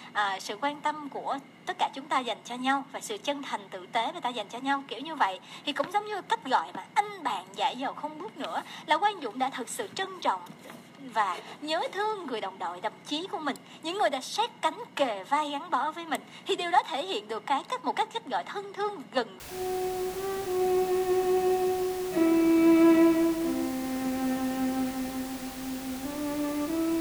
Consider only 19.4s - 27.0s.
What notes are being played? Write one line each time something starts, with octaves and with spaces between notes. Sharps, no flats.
F#4
G4
F#4
E4
C4
C4
D4
E4